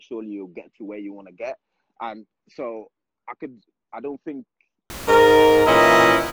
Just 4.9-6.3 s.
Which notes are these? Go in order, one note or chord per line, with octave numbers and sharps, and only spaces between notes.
G#2 A#4
A#2 E3 C#4 E4 D#5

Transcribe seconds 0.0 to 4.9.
surely you'll get to where you want to get. And so I could, I don't think,